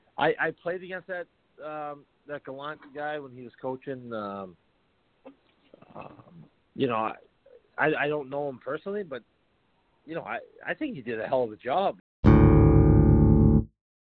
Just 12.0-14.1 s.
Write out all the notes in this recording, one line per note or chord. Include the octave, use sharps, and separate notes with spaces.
G#1 D2 A2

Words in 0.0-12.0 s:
I I played against that um, that Gallant guy when he was coaching. Um, um, you know, I, I I don't know him personally, but you know, I I think he did a hell of a job.